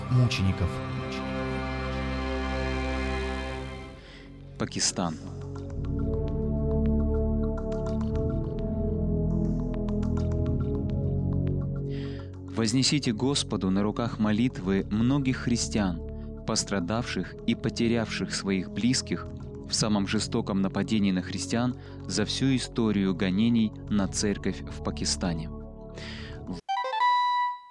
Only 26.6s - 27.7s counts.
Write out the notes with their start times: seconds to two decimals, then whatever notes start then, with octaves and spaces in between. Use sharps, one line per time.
26.68 G5
26.76 B5
26.84 C5
26.92 A5
27.00 B5